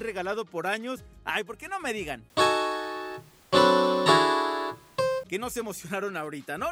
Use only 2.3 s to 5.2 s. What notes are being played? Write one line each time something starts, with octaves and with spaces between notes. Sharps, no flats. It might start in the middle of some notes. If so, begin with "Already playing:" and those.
D#4 F#4 A4 G#5 A5
F#3 C4 D4 A4 B4
D4 E4 F#4 G#4 A4 A#5
C5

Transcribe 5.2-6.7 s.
que no se emocionaron ahorita, no?